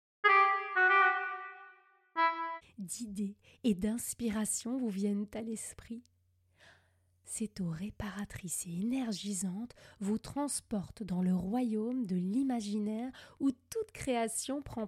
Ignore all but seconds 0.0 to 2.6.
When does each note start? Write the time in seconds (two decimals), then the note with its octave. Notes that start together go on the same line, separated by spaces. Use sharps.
0.25 G#4
0.28 G4
0.76 F#4
0.89 G4
1.02 F#4
2.17 E4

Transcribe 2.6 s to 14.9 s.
d'idées et d'inspirations vous viennent à l'esprit. Cette eau réparatrice et énergisante vous transporte dans le royaume de l'imaginaire où toute création prend